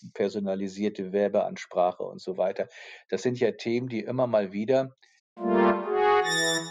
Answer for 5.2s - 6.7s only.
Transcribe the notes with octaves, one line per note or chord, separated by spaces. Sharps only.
G3 A3 A#3 F4
F#4 G#4
E3 A6 A#6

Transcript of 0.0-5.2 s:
personalisierte Werbeansprache und so weiter. Das sind ja Themen, die immer mal wieder